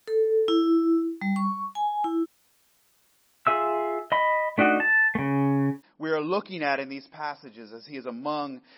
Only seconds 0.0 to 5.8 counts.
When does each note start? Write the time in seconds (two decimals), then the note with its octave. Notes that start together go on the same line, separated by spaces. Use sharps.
0.08 A4
0.48 E4
1.21 G3
1.36 C#6
1.75 G#5
2.04 E4
3.47 F4 G#4 E5 E6
4.12 D#5 B5
4.58 A3 D4 D#4 F#4 D#5
4.80 A5
5.15 C#3 A3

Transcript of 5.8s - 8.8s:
we are looking at in these passages as he is among